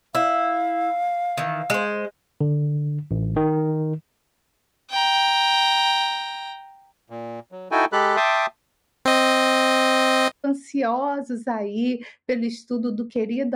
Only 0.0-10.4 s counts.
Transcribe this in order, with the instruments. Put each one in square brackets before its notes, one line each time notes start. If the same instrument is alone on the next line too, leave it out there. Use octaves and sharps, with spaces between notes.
[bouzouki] E4 [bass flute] F5
[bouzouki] D#3 E3
G#3 C5
[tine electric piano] D3
A1
D#3
[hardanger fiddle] G5 A#5
[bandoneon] A#2
F#3
D#4 E4 F#4 A4 G5 G#5
G#3 G4 A4 B5 F#6
E5 G5 A5 C6 D6 D#6
[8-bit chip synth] C4 D#5